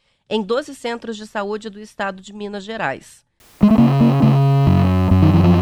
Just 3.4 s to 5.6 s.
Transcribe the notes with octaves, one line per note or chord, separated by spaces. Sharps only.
G#3
A3
C#3 A#3
A#3
C#3 A3
F#2
F#2
D#3
E3
F3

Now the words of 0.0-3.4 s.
em 12 centros de saúde do estado de Minas Gerais.